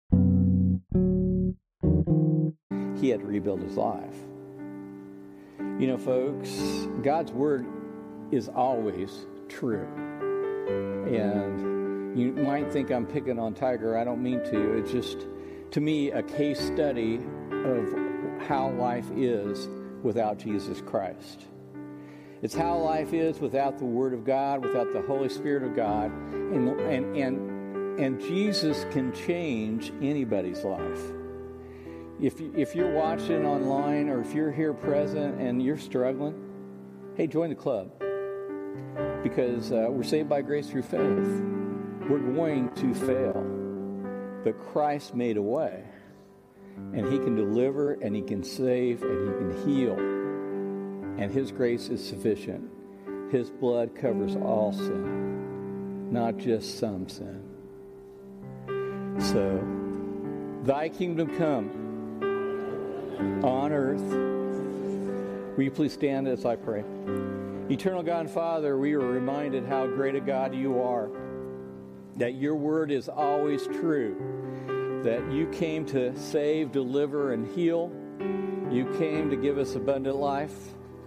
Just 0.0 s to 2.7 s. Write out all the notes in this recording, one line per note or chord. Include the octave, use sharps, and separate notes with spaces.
F#2 C3 B3
D1 F#3
E2 D3 D#3 F#3
D#3 F3